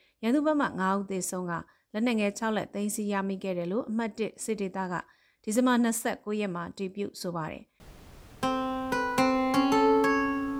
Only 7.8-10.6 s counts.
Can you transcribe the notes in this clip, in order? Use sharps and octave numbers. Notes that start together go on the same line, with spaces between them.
C4
B4
C4
C#4
A4
C#5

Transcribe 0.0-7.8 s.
ရန်သူဘက်မှ9ဦးသေဆုံးက လက်နက်ငယ်6လက်သိမ်းဆည်းရမိခဲ့တယ်လို့အမှတ်1စစ်ဒေသက ဒီဇင်ဘာ29ရက်မှာတည်ပြုဆိုပါတယ်။